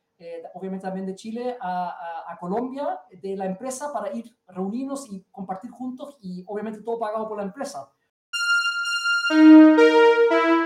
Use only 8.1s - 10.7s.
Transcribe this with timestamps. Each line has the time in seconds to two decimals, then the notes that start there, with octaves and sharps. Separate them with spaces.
8.33 F6
8.84 F6
9.30 D#4
9.77 A#4
10.30 E4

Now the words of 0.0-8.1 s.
eh, obviamente también de Chile a, a, Colombia, de la empresa, para ir reunirnos y compartir juntos y obviamente todo pagado por la empresa.